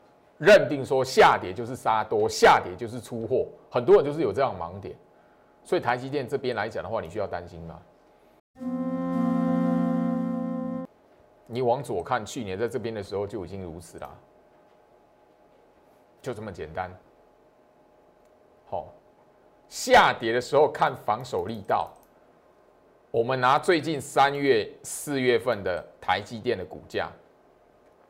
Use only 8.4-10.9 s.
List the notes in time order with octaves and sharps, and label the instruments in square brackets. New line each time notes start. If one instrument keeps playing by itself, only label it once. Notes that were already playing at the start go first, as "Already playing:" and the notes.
[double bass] F3 C4 [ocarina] B3
[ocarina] A#3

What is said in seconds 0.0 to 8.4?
认定说下跌就是杀多，下跌就是出货，很多人就是有这样盲点，所以台积电这边来讲的话，你需要担心吗？